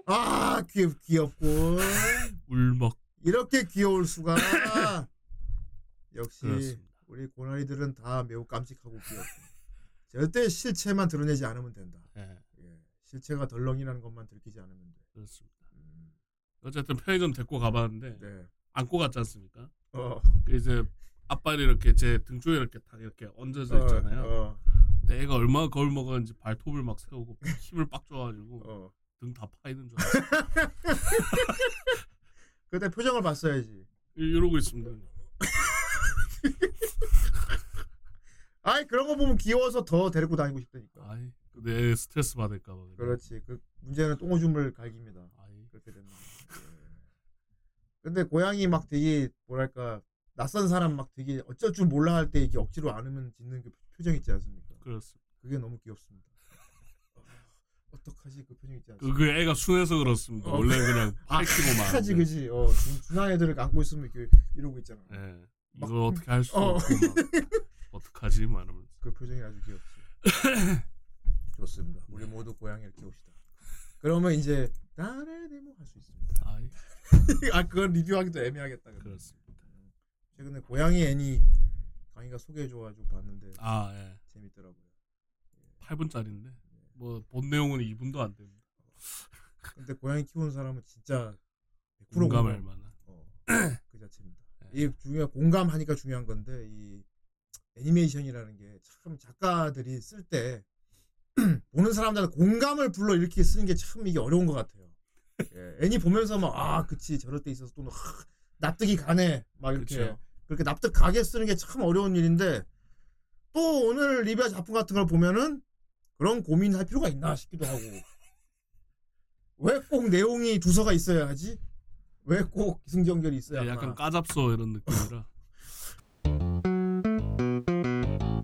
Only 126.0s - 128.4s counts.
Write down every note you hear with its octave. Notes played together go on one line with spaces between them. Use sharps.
D2
F2
F#3
A3
G#1
B2
F3
B2
G1
A1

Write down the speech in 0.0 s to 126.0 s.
아 귀, 귀엽고 울먹. 이렇게 귀여울 수가. 역시 그렇습니다. 우리 고라니들은 다 매우 깜찍하고 귀엽고 절대 실체만 드러내지 않으면 된다. 예, 예. 실체가 덜렁이라는 것만 들키지 않으면 돼. 그렇습니다. 음, 어쨌든 편의점 데리고 가봤는데 네. 안고 갔지 않습니까? 어. 그 이제 앞발이 이렇게 제 등 쪽에 이렇게 딱 이렇게 얹어져 있잖아요. 어, 어, 내가 얼마나 거울 먹었는지 발톱을 막 세우고 힘을 빡 줘가지고 어. 등다 파이는 줄 알았어요. 그때 표정을 봤어야지. 이- 이러고 있습니다. 아이 그런 거 보면 귀여워서 더 데리고 다니고 싶다니까. 아이 내 스트레스 받을까 봐. 그냥. 그렇지. 그 문제는 똥오줌을 갈깁니다. 아이 그렇게 되면. 예. 근데 고양이 막 되게 뭐랄까 낯선 사람 막 되게 어쩔 줄 몰라 할 때 이게 억지로 안으면 짓는 그 표정 있지 않습니까? 그렇습니다. 그게 너무 귀엽습니다. 어, 어떡하지 그 표정 있지 그, 않습니까? 그 애가 순해서 그렇습니다. 어. 원래 그냥 막. 하지 그지. 어 준- 준하 애들을 안고 있으면 이렇게 이러고 있잖아. 예. 이걸 어떻게 할수 어. 없고 막 어떡하지? 막 이러면서. 그 표정이 아주 귀엽지. 좋습니다. 우리 모두 고양이를 키웁시다. 그러면 이제 나를 데모 할수 있습니다. 아이 아 그건 리뷰하기도 애매하겠다. 근데. 그렇습니다. 최근에 고양이 애니 강의가 소개해줘가지고 봤는데 아 예. 재밌더라고요. 8분짜리인데 뭐본 내용은 2분도 안 됩니다. 근데 고양이 키우는 사람은 진짜 100% 공감할 공감. 만한. 어, 그 자체입니다. 예. 이 중요 공감하니까 중요한 건데 이 애니메이션이라는 게 참 작가들이 쓸 때 보는 사람들한테 공감을 불러 일으키게 쓰는 게 참 이게 어려운 것 같아요. 예, 애니 보면서 막 아 그치 저럴 때 있어서 또는 하, 납득이 가네 막 이렇게 그쵸. 그렇게 납득 가게 쓰는 게 참 어려운 일인데 또 오늘 리뷰 작품 같은 걸 보면은 그런 고민할 필요가 있나 싶기도 하고 왜 꼭 내용이 두서가 있어야 하지? 왜 꼭 기승전결이 있어야 하나? 네, 약간 까잡소 이런 느낌이라.